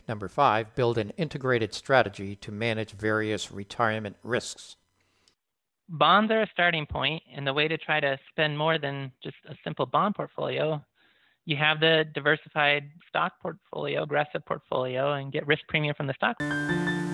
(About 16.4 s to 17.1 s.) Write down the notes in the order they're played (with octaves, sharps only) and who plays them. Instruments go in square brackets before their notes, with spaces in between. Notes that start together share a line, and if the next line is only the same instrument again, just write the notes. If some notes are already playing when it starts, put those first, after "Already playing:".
Already playing: [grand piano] D3 A6
G6
F3 A6
A6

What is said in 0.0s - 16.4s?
Number five, build an integrated strategy to manage various retirement risks bonds are a starting point, and the way to try to spend more than just a simple bond portfolio, you have the diversified stock portfolio, aggressive portfolio, and get risk premium from the stock